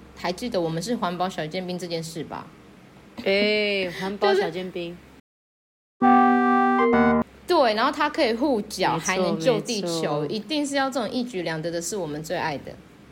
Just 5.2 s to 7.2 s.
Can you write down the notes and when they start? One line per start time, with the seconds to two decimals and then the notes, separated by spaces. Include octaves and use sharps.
6.02 B3 G4 F#5 G5 D6
6.78 A#4 C6 C7
6.93 D#2 F#5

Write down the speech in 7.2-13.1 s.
对，然后它可以护脚，还能救地球，一定是要这种一举两得的，是我们最爱的。